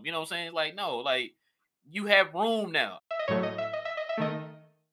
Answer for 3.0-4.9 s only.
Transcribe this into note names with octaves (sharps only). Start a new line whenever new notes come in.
E5
D#5
A2 F#3 A3 C#5
D#5
E5
D#5
E5
D#5
E5
D#3 A3 D#5